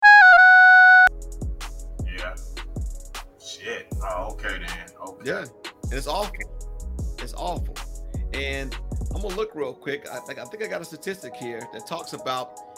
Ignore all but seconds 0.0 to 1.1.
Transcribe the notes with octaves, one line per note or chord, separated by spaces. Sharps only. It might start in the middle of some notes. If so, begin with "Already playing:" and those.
G#5
F#5
F5
F#5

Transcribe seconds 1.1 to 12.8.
Yeah. Shit. Oh, okay then. Okay. Yeah, and it's awful. Awful. And I'm gonna look real quick. I think I think I got a statistic here that talks about.